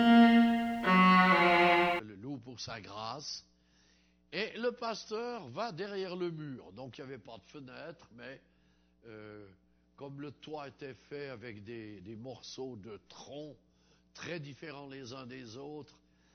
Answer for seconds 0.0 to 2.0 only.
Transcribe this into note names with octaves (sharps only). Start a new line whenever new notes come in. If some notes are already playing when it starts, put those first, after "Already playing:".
Already playing: A#3
F#3
F3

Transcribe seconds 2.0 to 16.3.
le loue pour sa grâce. Et le pasteur va derrière le mur. Donc, il n'y avait pas de fenêtre, mais euh, comme le toit était fait avec des, morceaux de tronc très différents les uns des autres,